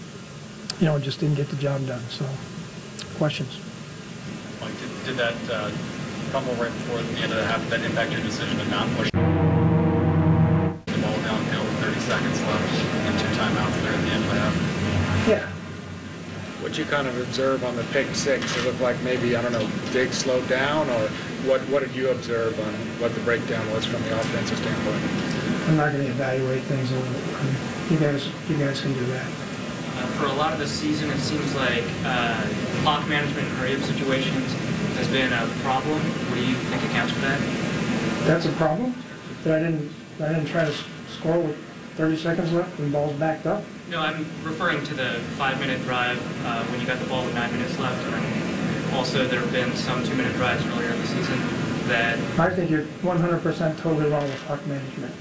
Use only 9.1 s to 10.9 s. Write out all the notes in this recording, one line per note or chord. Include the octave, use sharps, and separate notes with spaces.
F#2 A#2 D#3 E3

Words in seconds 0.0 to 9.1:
you know just didn't get the job done. So, questions. Mike, did, did that uh, fumble right before the end of the half that impact your decision to not push